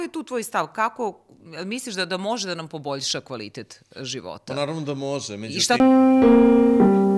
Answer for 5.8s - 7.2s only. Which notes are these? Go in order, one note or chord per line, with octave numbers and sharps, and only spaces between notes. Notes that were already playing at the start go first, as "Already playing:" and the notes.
Already playing: C4
A#3
G3